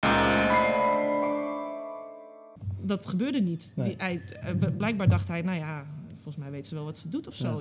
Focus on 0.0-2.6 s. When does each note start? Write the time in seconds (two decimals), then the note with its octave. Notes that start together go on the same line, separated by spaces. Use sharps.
0.03 C#2 A#2 A3 D#4 C5
0.50 D3 B5 C7
1.21 E5 C#6 D6